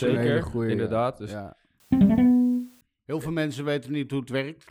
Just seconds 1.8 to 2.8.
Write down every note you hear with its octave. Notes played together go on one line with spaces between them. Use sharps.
C4
G3
A3
B3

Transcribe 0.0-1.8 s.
Zeker, goeie, inderdaad. ja. Dus Ja.